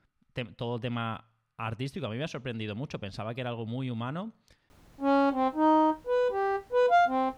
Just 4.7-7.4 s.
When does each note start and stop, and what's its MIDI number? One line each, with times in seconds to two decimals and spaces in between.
5.01 5.29 61
5.32 5.48 60
5.55 5.90 63
6.07 6.28 71
6.31 6.56 67
6.72 6.86 71
6.91 7.05 77
7.07 7.29 60